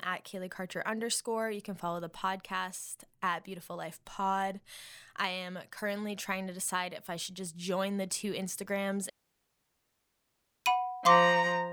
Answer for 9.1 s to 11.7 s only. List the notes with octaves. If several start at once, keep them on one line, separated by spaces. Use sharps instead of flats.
F#5 B5 D#7
F3 F5 A#5 C6 D6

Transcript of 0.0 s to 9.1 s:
at Kaylee Karcher underscore. You can follow the podcast at Beautiful Life Pod. I am currently trying to decide if I should just join the two Instagrams